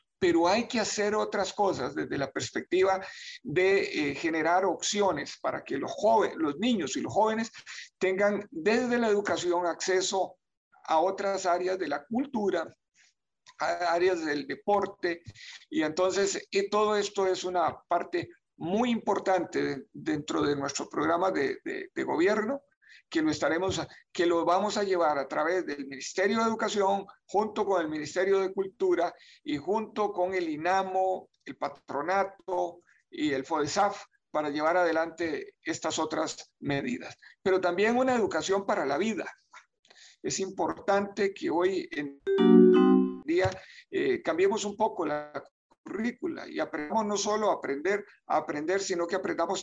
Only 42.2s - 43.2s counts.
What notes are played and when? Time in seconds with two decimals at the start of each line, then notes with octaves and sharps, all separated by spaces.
42.27 G4
42.38 F#3 A#3 D4 F#4
42.73 G3 C4 D#4 F#4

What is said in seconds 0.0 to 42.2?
pero hay que hacer otras cosas desde la perspectiva de generar opciones para que los jóvenes, los niños y los jóvenes tengan desde la educación acceso a otras áreas de la cultura, áreas del deporte. Y entonces y todo esto es una parte muy importante dentro de nuestro programa de, gobierno que lo estaremos, que lo vamos a llevar a través del Ministerio de Educación, junto con el Ministerio de Cultura y junto con el INAMO, el patronato y el FODESAF para llevar adelante estas otras medidas. Pero también una educación para la vida, es importante que hoy en